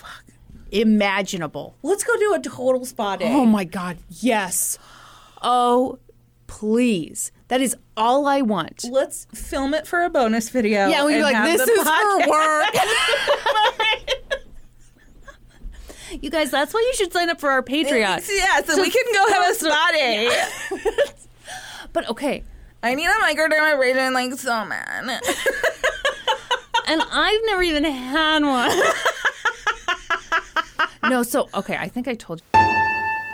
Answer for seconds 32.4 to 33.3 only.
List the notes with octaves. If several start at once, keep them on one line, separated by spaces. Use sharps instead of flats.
A5